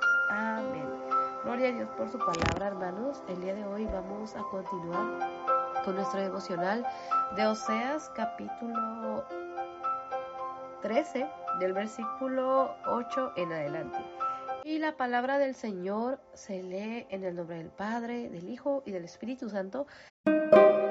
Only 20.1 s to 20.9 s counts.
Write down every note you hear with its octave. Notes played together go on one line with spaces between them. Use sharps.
D#4
G4 C5 D#5